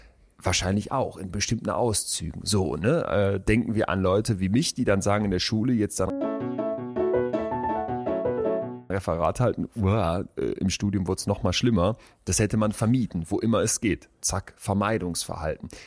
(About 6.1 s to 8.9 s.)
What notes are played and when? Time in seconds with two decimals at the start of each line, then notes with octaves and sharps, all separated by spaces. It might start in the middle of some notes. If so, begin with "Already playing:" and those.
Already playing: C#4
6.21 A3 E4
6.40 B2
6.58 A3 E4
6.78 B2
6.96 A3 E4 F#4
7.13 B2 B4
7.33 A3 E4
7.39 E5
7.51 B2 A5
7.63 A5
7.69 A3 E4
7.76 F#5
7.88 B2 F#5
8.06 F#3 A3 C#4 E4 E5
8.25 B2 B4
8.37 A4
8.44 F#3 A3 C#4 E4
8.62 B2